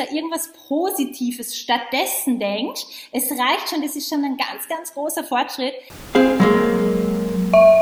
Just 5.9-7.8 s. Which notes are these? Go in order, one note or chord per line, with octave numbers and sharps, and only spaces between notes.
C4 G#4 F5
F#3 G#3 A#3
E5